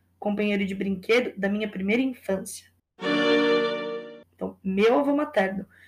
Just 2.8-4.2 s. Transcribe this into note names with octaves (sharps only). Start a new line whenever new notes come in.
D#3 F#3 A#3 D4 A#4 D5